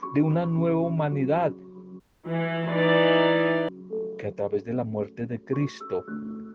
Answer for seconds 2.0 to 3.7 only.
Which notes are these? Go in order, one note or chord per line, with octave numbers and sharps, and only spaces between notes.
E3
E3 D#4 D5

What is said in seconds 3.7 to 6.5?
que a través de la muerte de Cristo